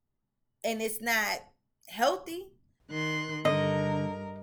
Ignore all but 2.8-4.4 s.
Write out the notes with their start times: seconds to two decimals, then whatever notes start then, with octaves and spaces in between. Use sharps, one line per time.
2.90 D#3 C6 F#6
3.45 G2 D3 A#4 D#5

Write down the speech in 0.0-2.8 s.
and it's not healthy,